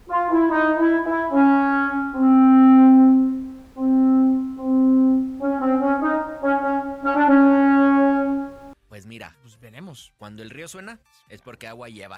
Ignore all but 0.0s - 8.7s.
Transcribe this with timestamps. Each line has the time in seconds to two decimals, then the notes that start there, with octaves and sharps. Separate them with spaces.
0.10 F4
0.30 E4
0.51 D#4
0.78 E4
1.05 E4
1.32 C#4
2.14 C4
3.77 C4
4.59 C4
5.41 C#4
5.61 C4
5.81 C#4
6.01 D#4
6.42 C#4
6.62 C#4
7.04 C#4
7.15 D4
7.28 C#4